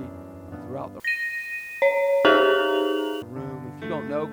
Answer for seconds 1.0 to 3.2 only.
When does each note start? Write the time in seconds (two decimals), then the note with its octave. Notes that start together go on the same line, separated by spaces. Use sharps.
1.04 A#6 D#7
1.82 C#5
2.25 D#4 G4 G#4 A#5 F7 F#7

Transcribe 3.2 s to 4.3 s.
room. If you don't know